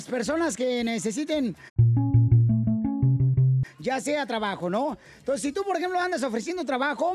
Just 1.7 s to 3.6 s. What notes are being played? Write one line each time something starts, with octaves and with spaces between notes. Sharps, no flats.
A#2
C#4
A#2
A#2
A3
A3
C#4
C3
C3
C3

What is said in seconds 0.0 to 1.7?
personas que necesiten,